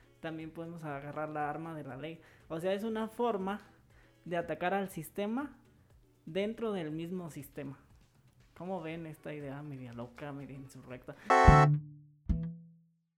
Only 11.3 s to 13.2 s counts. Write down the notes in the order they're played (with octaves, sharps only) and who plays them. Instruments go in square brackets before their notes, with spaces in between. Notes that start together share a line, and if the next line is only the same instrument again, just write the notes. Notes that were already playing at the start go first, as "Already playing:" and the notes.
Already playing: [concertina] C4 F#4 A4 E5
[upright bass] D3
E3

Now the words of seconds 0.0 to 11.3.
también podemos agarrar la arma de la ley. O sea, es una forma de atacar al sistema dentro del mismo sistema. ¿Cómo ven esta idea media loca, media insurrecta?